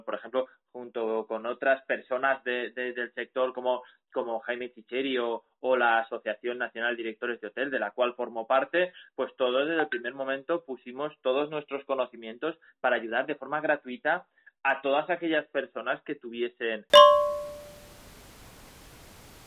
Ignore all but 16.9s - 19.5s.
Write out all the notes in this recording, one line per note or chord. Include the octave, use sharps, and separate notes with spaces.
D5 C6 C#6